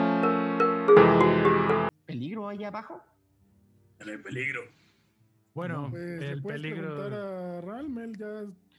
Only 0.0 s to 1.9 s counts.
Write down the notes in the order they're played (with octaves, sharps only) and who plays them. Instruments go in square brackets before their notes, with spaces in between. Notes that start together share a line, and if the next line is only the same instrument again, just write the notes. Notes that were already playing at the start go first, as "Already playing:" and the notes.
Already playing: [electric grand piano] F3 A3 C#4
[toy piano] A#4
A#4
G#4
[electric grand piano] F2 C3 E3 G#3 [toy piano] A4
[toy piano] F#4
G4
A4